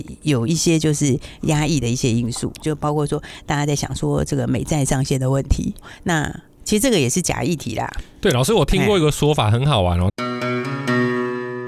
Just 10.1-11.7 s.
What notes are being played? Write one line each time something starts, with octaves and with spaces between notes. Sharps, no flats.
B2
B2
C#3
B2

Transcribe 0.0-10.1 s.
有一些就是压抑的一些因素，就包括说大家在想说这个美债上限的问题，那。其实这个也是假议题啦。对，老师，我听过一个说法很好玩哦。